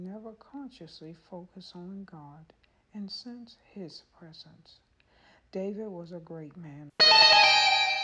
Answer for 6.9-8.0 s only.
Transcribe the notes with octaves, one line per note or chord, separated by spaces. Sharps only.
D#5
A5
D#5
G#5
G5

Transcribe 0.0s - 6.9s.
never consciously focus on God and sense His presence. David was a great man